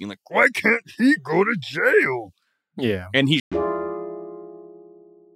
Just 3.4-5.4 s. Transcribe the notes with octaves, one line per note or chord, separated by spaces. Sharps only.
E4 F4 G#4 D5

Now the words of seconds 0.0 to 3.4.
being like, why can't he go to jail? yeah and he